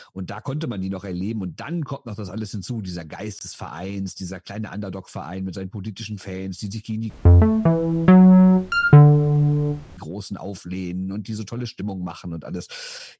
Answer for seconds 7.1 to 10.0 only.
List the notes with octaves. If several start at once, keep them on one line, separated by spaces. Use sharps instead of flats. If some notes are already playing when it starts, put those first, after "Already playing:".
F2
A3
E3
F#3
F6
D3